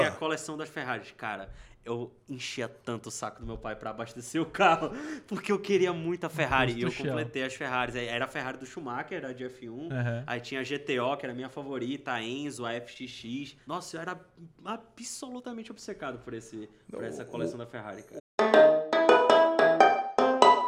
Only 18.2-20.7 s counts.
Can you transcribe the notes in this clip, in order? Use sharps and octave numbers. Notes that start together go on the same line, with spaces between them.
A3
D#3
E4
B4
E4
E3
G5
C4
B5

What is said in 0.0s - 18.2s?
tinha a coleção das Ferraris, cara. Eu enchia tanto o saco do meu pai pra abastecer o carro, porque eu queria muito a Ferrari. E eu Shell. completei as Ferraris. Era a Ferrari do Schumacher, a de F1. Aham. Aí tinha a GTO, que era a minha favorita, a Enzo, a FXX. Nossa, eu era absolutamente obcecado por, esse, por essa coleção da Ferrari, cara.